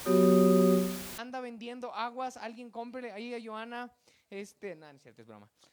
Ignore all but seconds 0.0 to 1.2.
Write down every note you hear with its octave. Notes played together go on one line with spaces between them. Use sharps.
F#3 B3 F#4 G4 C#5 D#6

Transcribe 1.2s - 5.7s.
anda vendiendo aguas. Alguien compre ahí a Joana. Este, nada, no es cierto, es broma.